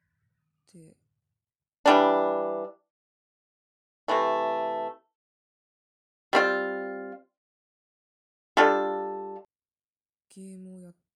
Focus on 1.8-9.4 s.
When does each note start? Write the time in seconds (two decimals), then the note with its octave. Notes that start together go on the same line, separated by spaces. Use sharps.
1.86 E3 G3 D4
4.08 C3 E3 A3
6.33 G3 C4 F4
8.57 G3 D4 F4 A4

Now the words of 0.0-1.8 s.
で